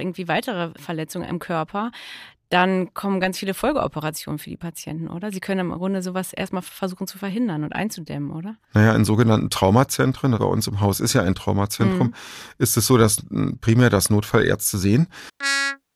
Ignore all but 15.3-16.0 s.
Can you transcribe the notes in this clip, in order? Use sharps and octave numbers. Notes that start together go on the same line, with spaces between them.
C#4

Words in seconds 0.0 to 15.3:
irgendwie weitere Verletzungen im Körper, dann kommen ganz viele Folgeoperationen für die Patienten, oder? Sie können im Grunde sowas erstmal versuchen zu verhindern und einzudämmen, oder? Naja, in sogenannten Traumazentren, bei uns im Haus ist ja ein Traumazentrum, mhm. ist es so, dass primär das Notfallärzte sehen,